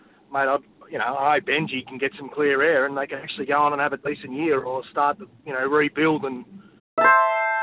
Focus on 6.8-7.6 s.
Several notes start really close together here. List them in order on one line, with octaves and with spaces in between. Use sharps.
E5 A5 C5